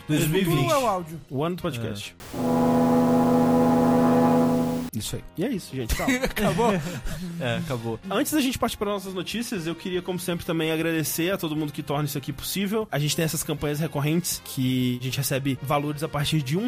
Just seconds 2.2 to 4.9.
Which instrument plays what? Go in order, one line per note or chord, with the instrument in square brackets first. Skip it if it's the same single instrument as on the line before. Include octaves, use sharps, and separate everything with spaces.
[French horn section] A#2 C#3 E3 B3 C#4